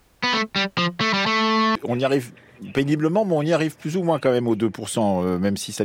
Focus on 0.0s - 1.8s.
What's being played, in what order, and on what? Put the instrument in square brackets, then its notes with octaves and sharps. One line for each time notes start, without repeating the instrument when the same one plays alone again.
[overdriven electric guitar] B3
A3
G3
F3
A3
G3
A3